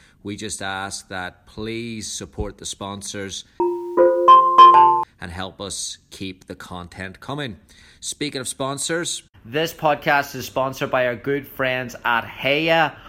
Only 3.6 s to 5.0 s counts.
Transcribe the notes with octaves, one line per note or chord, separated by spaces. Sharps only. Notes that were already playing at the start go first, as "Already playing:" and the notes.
Already playing: F4 A#5
F4 A4 C5
C6
F4 A#4 C6
A5